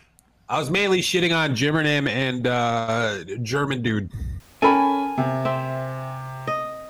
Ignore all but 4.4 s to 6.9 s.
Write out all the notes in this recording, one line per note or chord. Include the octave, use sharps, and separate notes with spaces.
C#4 A4 A#4 G5 G#5 B5
C3
C4 E5
D#5